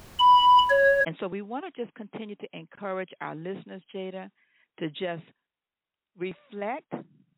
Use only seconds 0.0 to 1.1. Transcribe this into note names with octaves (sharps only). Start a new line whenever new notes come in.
B5
C#5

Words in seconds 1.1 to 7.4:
And so we want to just continue to encourage our listeners, Jada, to just reflect